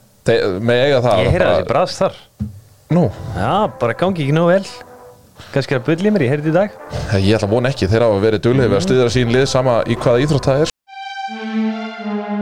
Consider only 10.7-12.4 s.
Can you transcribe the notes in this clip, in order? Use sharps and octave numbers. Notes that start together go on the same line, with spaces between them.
G5
A3
F5
G#3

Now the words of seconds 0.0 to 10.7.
Þeir, Með eiga það Ég heyrði bara- þessi brast þar. Nú, Já, bara gangi ekki nóg vel. Kannski er að bulli mér, ég heyrði í dag. Ég ætla að vona ekki. Þeir hafa verið duglega við að styðja sín lið sama í hvaða íþrótt það er